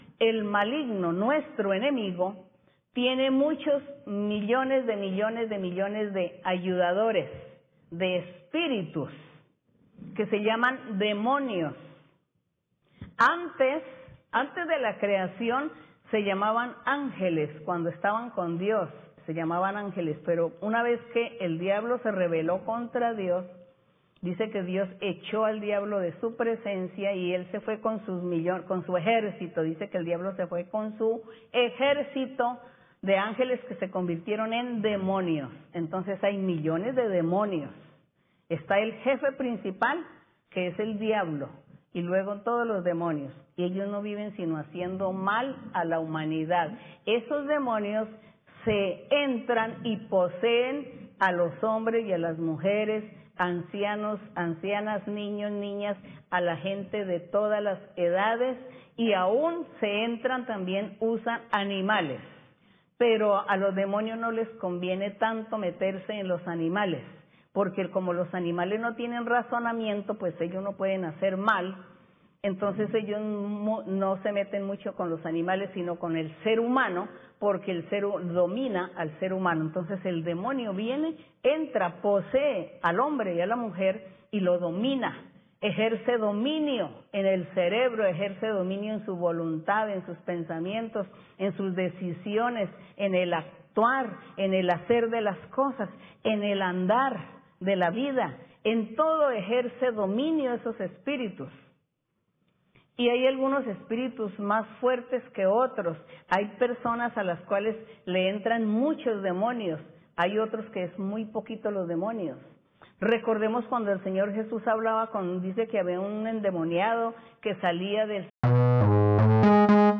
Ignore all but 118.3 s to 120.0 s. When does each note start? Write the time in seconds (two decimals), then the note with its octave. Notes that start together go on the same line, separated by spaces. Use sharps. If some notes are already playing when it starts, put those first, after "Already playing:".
118.43 B2
118.81 G#2
119.18 A2
119.43 G#3
119.69 G#3